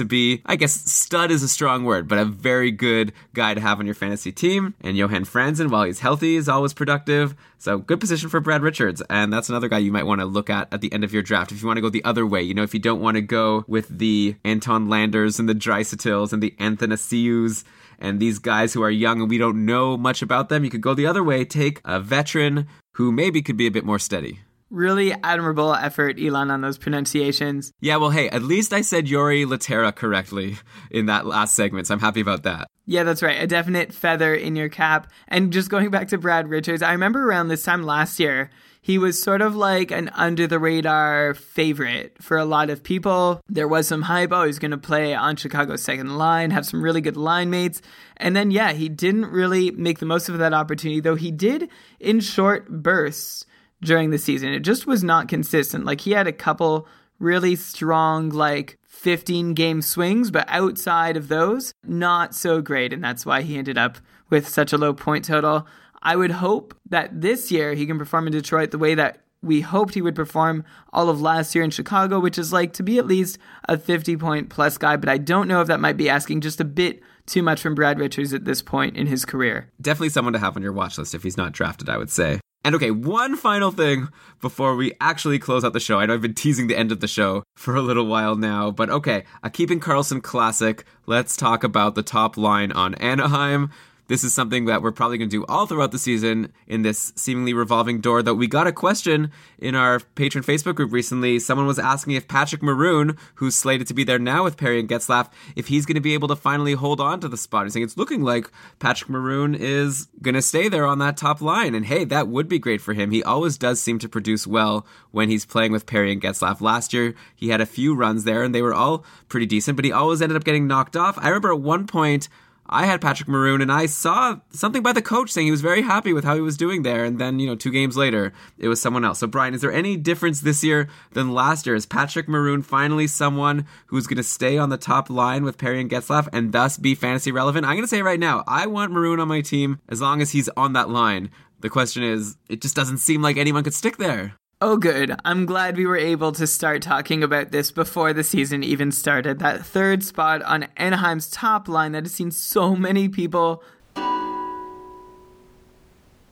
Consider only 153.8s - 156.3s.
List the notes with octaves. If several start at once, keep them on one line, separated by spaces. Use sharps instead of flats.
G3 B3 C#4 D#4 F#4 G#4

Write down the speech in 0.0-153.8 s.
be, I guess stud is a strong word, but a very good guy to have on your fantasy team. And Johan Franzen, while he's healthy, is always productive. So good position for Brad Richards. And that's another guy you might want to look at at the end of your draft. If you want to go the other way, you know, if you don't want to go with the Anton Landers and the Draisaitl's and the Anthony Athanasious And these guys who are young and we don't know much about them, you could go the other way, take a veteran who maybe could be a bit more steady. Really admirable effort, Elon, on those pronunciations. Yeah, well, hey, at least I said Jori Lehtera correctly in that last segment, so I'm happy about that. Yeah, that's right. A definite feather in your cap. And just going back to Brad Richards, I remember around this time last year, he was sort of like an under the radar favorite for a lot of people. There was some hype. Oh, he's going to play on Chicago's second line, have some really good line mates. And then, yeah, he didn't really make the most of that opportunity, though he did in short bursts during the season. It just was not consistent. Like he had a couple really strong, like 15 game swings, but outside of those, not so great. And that's why he ended up with such a low point total. I would hope that this year he can perform in Detroit the way that we hoped he would perform all of last year in Chicago, which is like to be at least a 50 point plus guy. But I don't know if that might be asking just a bit too much from Brad Richards at this point in his career. Definitely someone to have on your watch list if he's not drafted, I would say. And okay, one final thing before we actually close out the show. I know I've been teasing the end of the show for a little while now, but okay, a Keeping Karlsson classic. Let's talk about the top line on Anaheim. This is something that we're probably going to do all throughout the season in this seemingly revolving door. That we got a question in our patron Facebook group recently. Someone was asking if Patrick Maroon, who's slated to be there now with Perry and Getzlaf, if he's going to be able to finally hold on to the spot. He's saying it's looking like Patrick Maroon is going to stay there on that top line. And hey, that would be great for him. He always does seem to produce well when he's playing with Perry and Getzlaf. Last year, he had a few runs there and they were all pretty decent, but he always ended up getting knocked off. I remember at one point, I had Patrick Maroon and I saw something by the coach saying he was very happy with how he was doing there. And then, you know, two games later, it was someone else. So, Brian, is there any difference this year than last year? Is Patrick Maroon finally someone who's going to stay on the top line with Perry and Getzlaf and thus be fantasy relevant? I'm going to say right now, I want Maroon on my team as long as he's on that line. The question is, it just doesn't seem like anyone could stick there. Oh, good. I'm glad we were able to start talking about this before the season even started. That third spot on Anaheim's top line that has seen so many people